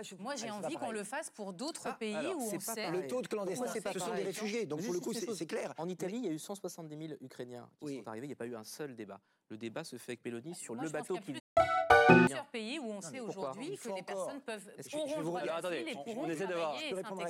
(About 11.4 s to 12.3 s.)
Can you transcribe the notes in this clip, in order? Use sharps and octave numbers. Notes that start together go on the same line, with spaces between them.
E5 F#5
A#4 D5 F#5 G5 D6 F#6
B2 F3 A5 D#7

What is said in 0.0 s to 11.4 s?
Moi, j'ai Ah, envie qu'on le fasse pour d'autres Ah, pays alors, où c'est on pas sait. pareil. Le taux de clandestins, Pourquoi c'est pas ce sont des réfugiés. Donc Mais pour le coup, c'est clair. En Italie, il y a eu 170 000 Ukrainiens qui Oui. sont arrivés. Il n'y a pas eu un seul débat. Le débat se fait avec Mélanie sur Moi, le je pense bateau qu'il y a qui vient.